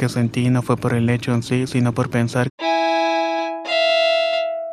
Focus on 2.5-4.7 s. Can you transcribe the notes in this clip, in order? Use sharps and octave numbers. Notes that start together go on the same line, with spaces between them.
E4 G#5
E5 F5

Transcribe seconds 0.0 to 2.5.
que sentí no fue por el hecho en sí, sino por pensar